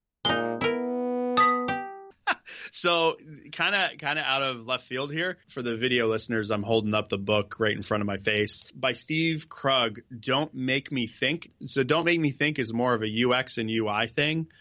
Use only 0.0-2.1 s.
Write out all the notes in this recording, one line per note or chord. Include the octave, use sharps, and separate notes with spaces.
A#2 G#3 D#4 G7
B3 E4 A#4
A5 D#6 B6
G4